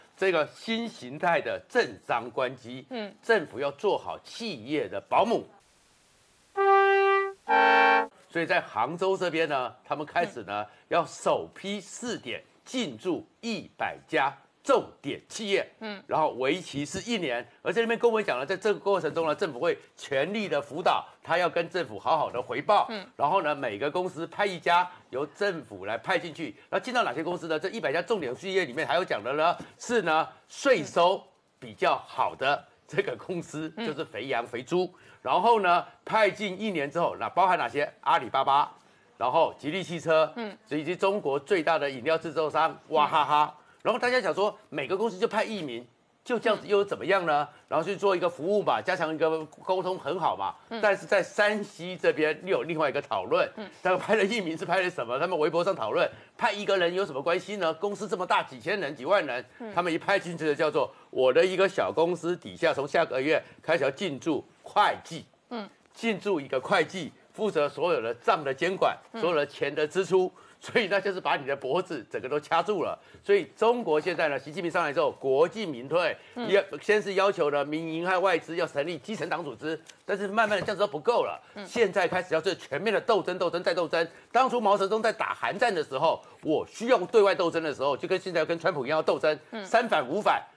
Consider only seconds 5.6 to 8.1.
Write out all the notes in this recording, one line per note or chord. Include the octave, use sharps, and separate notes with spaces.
G4
A3 C#4 A#4 G5 A5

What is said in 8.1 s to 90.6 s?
所以在杭州这边呢，他们开始呢要首批试点进驻一百家。重点企业，嗯，然后为期是一年，而这里面跟我们讲了，在这个过程中呢，政府会全力的辅导，他要跟政府好好的回报，嗯，然后呢，每个公司派一家由政府来派进去，然后进到哪些公司呢？这一百家重点企业里面还有讲的呢，是呢税收比较好的这个公司，就是肥羊肥猪，然后呢派进一年之后，那包含哪些？阿里巴巴。然后吉利汽车，嗯，以及中国最大的饮料制造商娃哈哈，然后大家想说每个公司就派一名。就这样子又怎么样呢？然后去做一个服务吧，加强一个沟通很好嘛。但是在山西这边又有另外一个讨论，嗯他们拍了一名是拍了什么？他们微博上讨论派一个人有什么关系呢？公司这么大，几千人、几万人，他们一派进去的叫做我的一个小公司底下，从下个月开始要进驻会计，嗯，进驻一个会计，负责所有的账的监管，所有的钱的支出。所以那就是把你的脖子整个都掐住了。所以中国现在呢，习近平上来之后，国进民退，要先是要求呢民营和外资要成立基层党组织，但是慢慢的这样子都不够了。现在开始要做全面的斗争，斗争再斗争。当初毛泽东在打韩战的时候，我需要对外斗争的时候，就跟现在跟川普一样要斗争，三反五反，